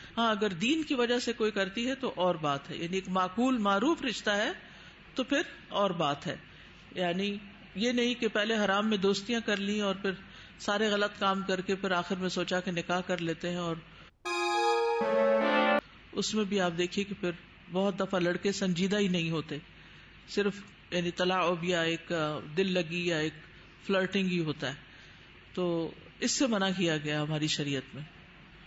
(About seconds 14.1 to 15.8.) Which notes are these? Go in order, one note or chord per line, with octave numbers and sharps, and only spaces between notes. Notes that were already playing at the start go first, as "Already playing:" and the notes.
F4 G#5 D#6 D7
A#4
A3 C#5
F3 C4 D4